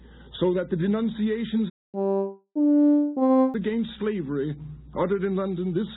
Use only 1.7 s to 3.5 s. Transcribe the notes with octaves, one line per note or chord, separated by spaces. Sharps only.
G3
D4
C4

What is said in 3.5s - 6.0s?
against slavery uttered in London this